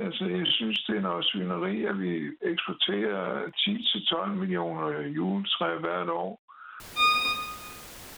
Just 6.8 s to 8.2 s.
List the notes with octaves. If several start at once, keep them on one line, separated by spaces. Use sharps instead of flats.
D#6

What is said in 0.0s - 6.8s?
Altså, jeg synes, det er noget svineri, at vi eksporterer 10-12 millioner juletræ hvert år.